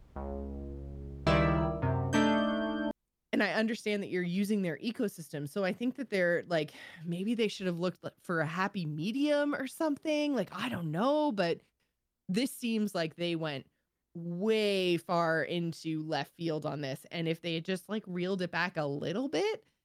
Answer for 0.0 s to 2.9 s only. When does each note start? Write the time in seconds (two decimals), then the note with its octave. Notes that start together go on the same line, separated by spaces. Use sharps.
0.16 C#2
1.27 C#2 D#3 G3 E4 D5 E6
1.82 F#2 C3
2.13 A3 D4 D#4 G6